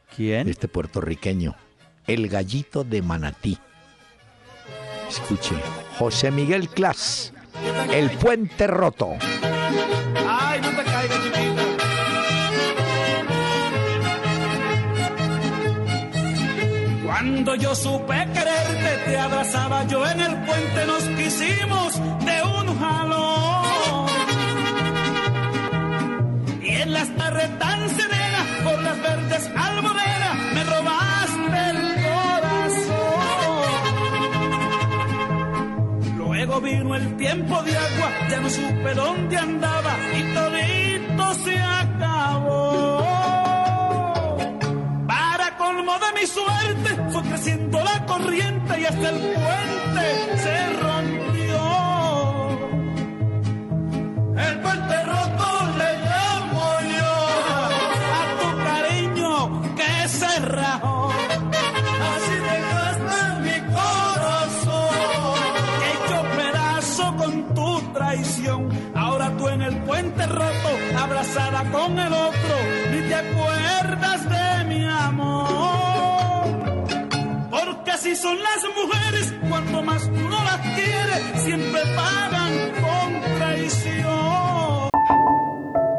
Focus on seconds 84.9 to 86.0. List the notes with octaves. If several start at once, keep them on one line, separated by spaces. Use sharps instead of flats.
A5
A5
A5
E5